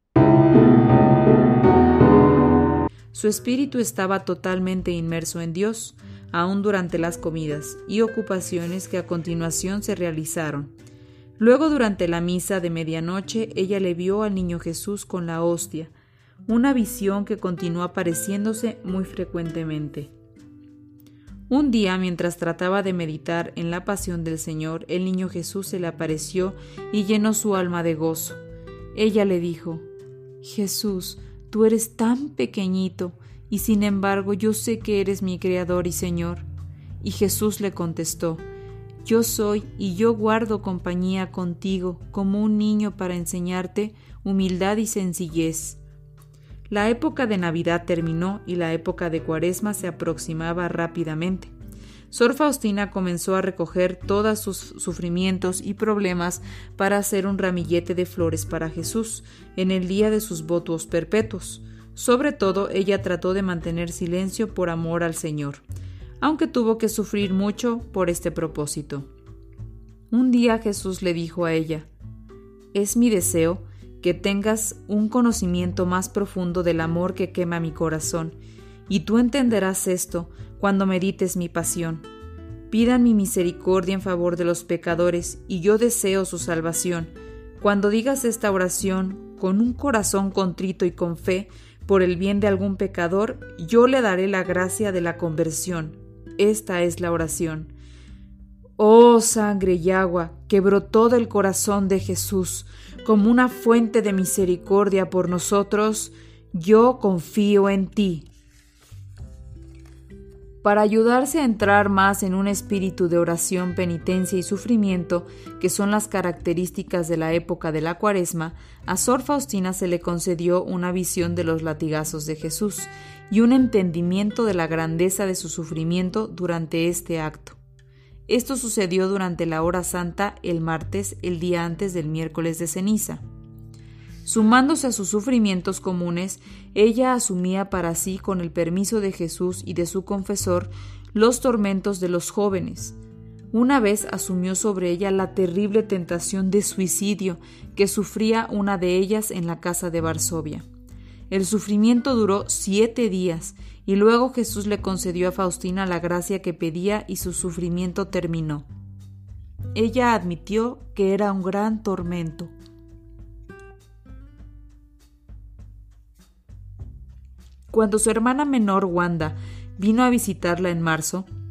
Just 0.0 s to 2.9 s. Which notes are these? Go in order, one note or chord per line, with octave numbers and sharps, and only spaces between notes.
C#2 E4
B2 A3
C#2
B2 A3
E2 F#4
D3 G#3 B3
E2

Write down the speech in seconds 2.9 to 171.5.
Su espíritu estaba totalmente inmerso en Dios, aun durante las comidas y ocupaciones que a continuación se realizaron. Luego durante la misa de medianoche ella le vio al niño Jesús con la hostia, una visión que continuó apareciéndose muy frecuentemente. Un día, mientras trataba de meditar en la pasión del Señor, el niño Jesús se le apareció y llenó su alma de gozo. Ella le dijo, Jesús, tú eres tan pequeñito, y sin embargo yo sé que eres mi Creador y Señor. Y Jesús le contestó, Yo soy y yo guardo compañía contigo como un niño para enseñarte humildad y sencillez. La época de Navidad terminó y la época de Cuaresma se aproximaba rápidamente. Sor Faustina comenzó a recoger todos sus sufrimientos y problemas para hacer un ramillete de flores para Jesús en el día de sus votos perpetuos. Sobre todo, ella trató de mantener silencio por amor al Señor, aunque tuvo que sufrir mucho por este propósito. Un día Jesús le dijo a ella, Es mi deseo que tengas un conocimiento más profundo del amor que quema mi corazón, y tú entenderás esto cuando medites mi pasión. Pidan mi misericordia en favor de los pecadores, y yo deseo su salvación. Cuando digas esta oración con un corazón contrito y con fe, por el bien de algún pecador, yo le daré la gracia de la conversión. Esta es la oración. Oh sangre y agua que brotó del corazón de Jesús como una fuente de misericordia por nosotros, yo confío en ti para ayudarse a entrar más en un espíritu de oración, penitencia y sufrimiento, que son las características de la época de la cuaresma, a Sor Faustina se le concedió una visión de los latigazos de Jesús y un entendimiento de la grandeza de su sufrimiento durante este acto. Esto sucedió durante la hora santa el martes, el día antes del miércoles de ceniza. Sumándose a sus sufrimientos comunes, ella asumía para sí, con el permiso de Jesús y de su confesor, los tormentos de los jóvenes. Una vez asumió sobre ella la terrible tentación de suicidio que sufría una de ellas en la casa de Varsovia. El sufrimiento duró siete días y luego Jesús le concedió a Faustina la gracia que pedía y su sufrimiento terminó. Ella admitió que era un gran tormento, Cuando su hermana menor Wanda vino a visitarla en marzo,